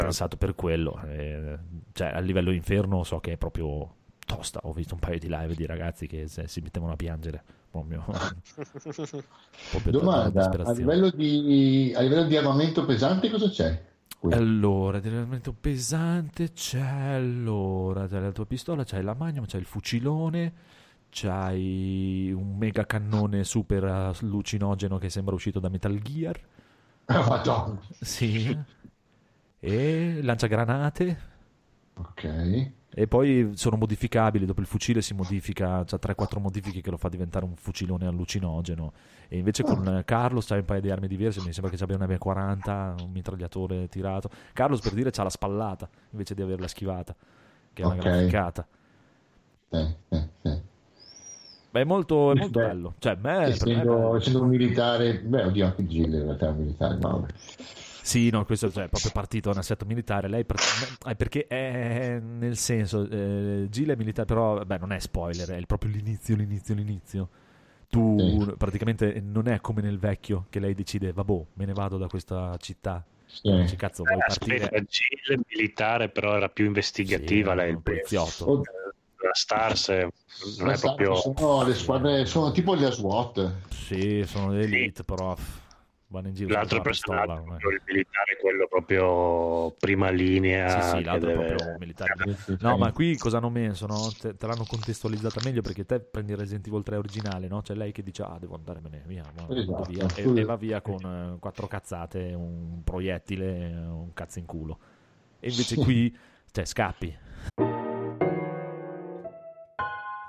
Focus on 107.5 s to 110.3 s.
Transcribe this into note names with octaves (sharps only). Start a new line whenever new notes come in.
A#2 G3 D#4 A5
D#3 F3 F#4 B4 C#5 C7
E5
G#5 C6 F#6